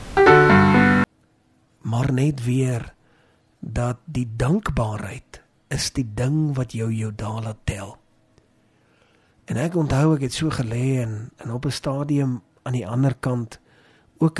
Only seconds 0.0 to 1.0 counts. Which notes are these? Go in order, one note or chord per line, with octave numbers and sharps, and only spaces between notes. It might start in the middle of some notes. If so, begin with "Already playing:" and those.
G4
D3 F#4 A4
G2
B3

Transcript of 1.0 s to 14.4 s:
maar net weer dat die dankbaarheid is die ding wat jou jou dae laat tel. En ek onthou ek het so gelê en, en op 'n stadium aan die ander kant ook